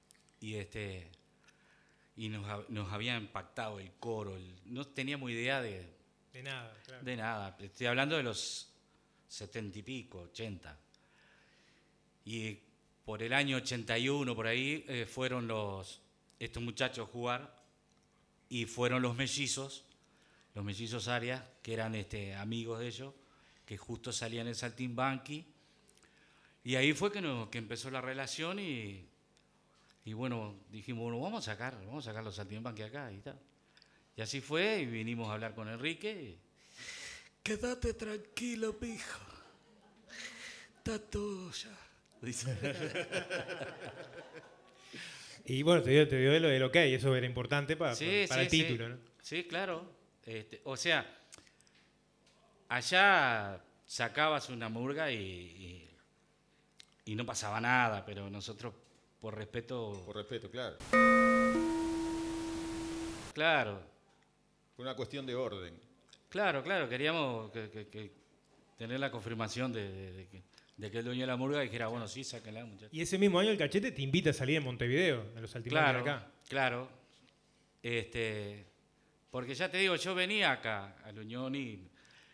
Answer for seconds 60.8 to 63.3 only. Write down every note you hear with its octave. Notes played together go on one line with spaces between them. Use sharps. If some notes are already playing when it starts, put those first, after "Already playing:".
A#3 C5 D#6 A#6 C#7
E4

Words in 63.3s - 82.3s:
Claro, Fue una cuestión de orden. claro, claro. Queríamos que, que- que tener la confirmación de, de- de que, de que el dueño de la murga dijera, bueno, sí, sáquenla, muchachos. Y ese mismo año el cachete te invita a salir en Montevideo, a los Saltimbanqui Claro, acá. claro. Este, porque ya te digo, yo venía acá al Unión y,